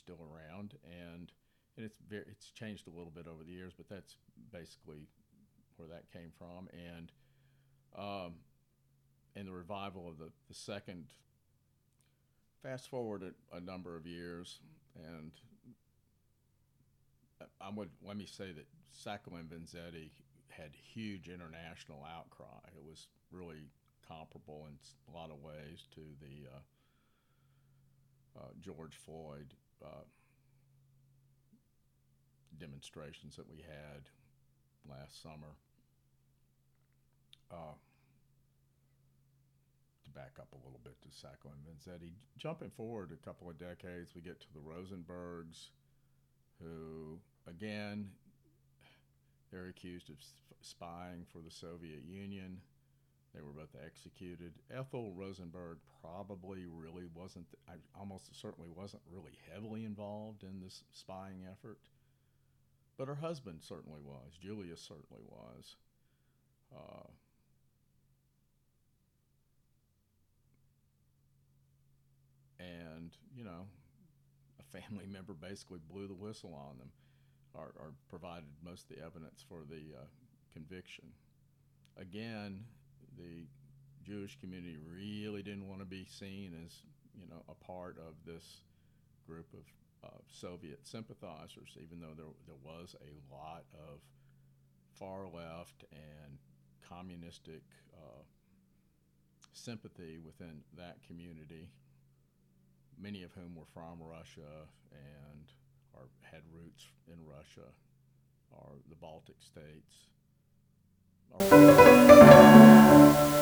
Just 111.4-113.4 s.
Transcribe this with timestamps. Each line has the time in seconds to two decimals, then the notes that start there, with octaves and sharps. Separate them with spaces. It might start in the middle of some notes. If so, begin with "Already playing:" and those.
Already playing: G3
111.51 D3 B4
111.68 C#5
111.78 B4
111.85 B3 C#5
112.09 D5
112.21 D2
112.27 D5
112.31 C#5
112.54 A3
112.89 D3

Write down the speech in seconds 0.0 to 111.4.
still around, and and it's very it's changed a little bit over the years, but that's basically where that came from, and um, and the revival of the, the second. Fast forward a, a number of years, and I would let me say that Sacco and Vanzetti had huge international outcry. It was really comparable in a lot of ways to the uh, uh, George Floyd uh, demonstrations that we had last summer. Uh, to back up a little bit to Sacco and Vanzetti, jumping forward a couple of decades, we get to the Rosenbergs, who again They're accused of spying for the Soviet Union. They were both executed. Ethel Rosenberg probably really wasn't, I almost certainly wasn't really heavily involved in this spying effort. But her husband certainly was. Julius certainly was. Uh, and, you know, a family member basically blew the whistle on them or, or provided most of the evidence for the uh, conviction. Again, the Jewish community really didn't want to be seen as, you know, a part of this group of uh, Soviet sympathizers, even though there, there was a lot of far left and communistic uh, sympathy within that community, many of whom were from Russia and or had roots in Russia or the Baltic states or